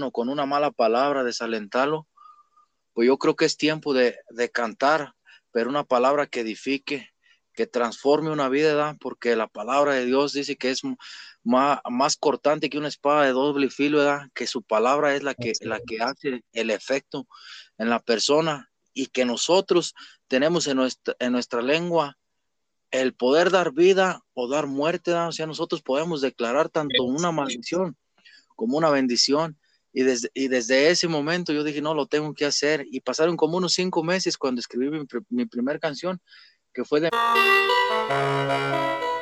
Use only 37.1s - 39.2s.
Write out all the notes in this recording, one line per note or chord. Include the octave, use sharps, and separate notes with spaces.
A#3
G4
B4
A3
C#3
C#3
E4
B4